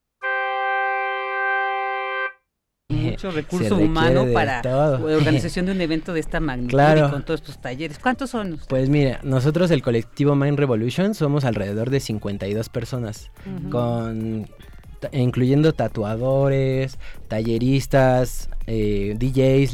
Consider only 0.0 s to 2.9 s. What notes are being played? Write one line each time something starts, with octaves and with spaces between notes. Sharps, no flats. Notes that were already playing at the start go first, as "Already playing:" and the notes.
G4 C5 G5